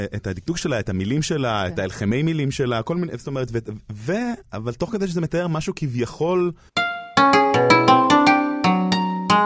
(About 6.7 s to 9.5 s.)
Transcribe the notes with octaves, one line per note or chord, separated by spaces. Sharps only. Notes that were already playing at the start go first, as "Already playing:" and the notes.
F5
C#4
G#4
B2
E4
C4
D4
G4
F#3
A#5
G#3